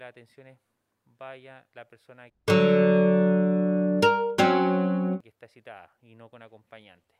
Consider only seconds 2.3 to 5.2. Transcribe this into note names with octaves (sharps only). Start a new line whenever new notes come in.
D3 F#3
A#4
F#3 C4 C#4